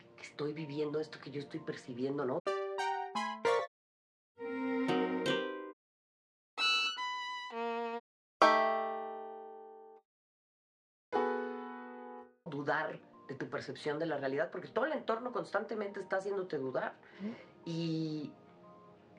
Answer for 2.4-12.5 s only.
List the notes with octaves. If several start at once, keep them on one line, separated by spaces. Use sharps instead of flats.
G4 D5
F#5 G5 A#5
A3 G#5 B5 C6
A#4 C5 D5 F5 C#6 A6 B6
C4 A#4
F#3 D#4
G4 B4 C5
E6 F#6
B5
A#3
A3 D#4 G4 E5
B3 F#4 G#4 A4 B4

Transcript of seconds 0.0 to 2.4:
estoy viviendo, esto que yo estoy percibiendo, ¿no?